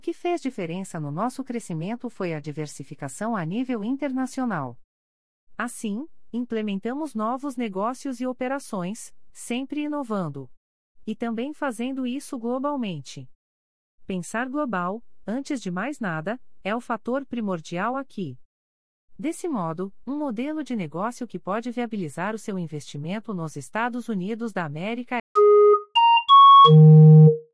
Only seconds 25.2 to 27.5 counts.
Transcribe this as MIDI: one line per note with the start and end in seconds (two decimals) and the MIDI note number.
25.36 25.73 68
25.96 26.16 82
26.29 26.65 85
26.67 27.26 51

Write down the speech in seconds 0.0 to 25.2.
que fez diferença no nosso crescimento foi a diversificação a nível internacional. Assim, implementamos novos negócios e operações, sempre inovando. E também fazendo isso globalmente. Pensar global, antes de mais nada, é o fator primordial aqui. Desse modo, um modelo de negócio que pode viabilizar o seu investimento nos Estados Unidos da América